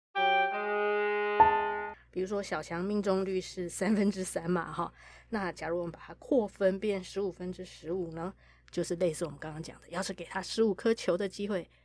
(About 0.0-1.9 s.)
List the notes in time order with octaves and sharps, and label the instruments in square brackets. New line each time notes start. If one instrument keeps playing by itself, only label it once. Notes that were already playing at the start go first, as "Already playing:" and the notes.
[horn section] F#3 G4 G5
G#3
[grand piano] A5